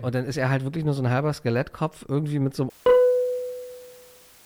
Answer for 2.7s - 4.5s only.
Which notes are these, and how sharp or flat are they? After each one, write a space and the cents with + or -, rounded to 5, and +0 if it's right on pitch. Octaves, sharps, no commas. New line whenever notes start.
B4 +15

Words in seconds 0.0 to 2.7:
Und dann ist er halt wirklich nur so ein halber Skelettkopf irgendwie mit so einem